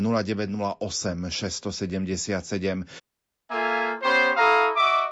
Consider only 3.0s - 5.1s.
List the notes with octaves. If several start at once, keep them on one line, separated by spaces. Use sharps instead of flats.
A#3 F4 A4 E5 G#5
B3 C#4 G4 C5
E4 F#4 A4 F5 A#5 D#6
F#4 D#5 E5 D6